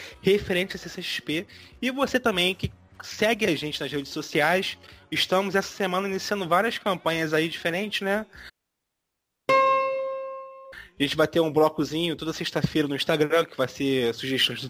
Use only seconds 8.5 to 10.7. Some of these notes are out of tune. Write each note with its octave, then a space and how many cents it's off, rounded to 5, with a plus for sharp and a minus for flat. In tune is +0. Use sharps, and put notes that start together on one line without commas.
C5 +35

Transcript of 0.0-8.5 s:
referentes a CCXP. E você também que segue a gente nas redes sociais. Estamos essa semana iniciando várias campanhas aí diferentes, né?